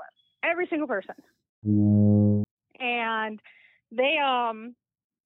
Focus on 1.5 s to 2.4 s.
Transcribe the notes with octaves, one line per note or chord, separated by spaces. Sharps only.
G#2